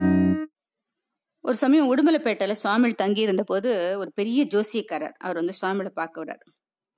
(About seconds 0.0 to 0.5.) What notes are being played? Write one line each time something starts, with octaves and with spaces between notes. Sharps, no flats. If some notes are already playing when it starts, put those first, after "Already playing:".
Already playing: F#2 D#4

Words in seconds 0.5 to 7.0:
ஒரு சமயம் உடுமலைப்பேட்டையில் சுவாமியில் தங்கியிருந்த போது ஒரு பெரிய ஜோசியக்காரர் அவர் வந்து சுவாமியில் பார்க்க வர்றார்.